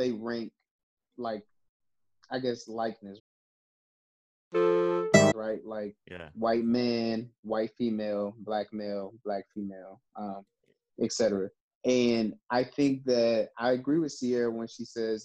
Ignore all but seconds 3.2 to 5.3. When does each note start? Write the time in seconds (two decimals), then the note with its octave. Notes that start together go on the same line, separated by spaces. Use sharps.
4.54 F3 A4
5.14 G#2 D#3 G3 E5